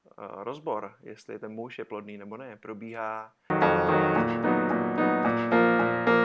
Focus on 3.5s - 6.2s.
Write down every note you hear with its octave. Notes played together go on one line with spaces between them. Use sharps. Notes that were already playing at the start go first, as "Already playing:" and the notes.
Already playing: F2 D#3 F#3
F2
D#3 F#3
A#2
F#3 B3 D#4
A#2
F#3 B3 D#4
A#2
F3 A#3
A#2
F3 A#3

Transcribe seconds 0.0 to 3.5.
rozbor, jestli ten muž je plodný nebo ne, probíhá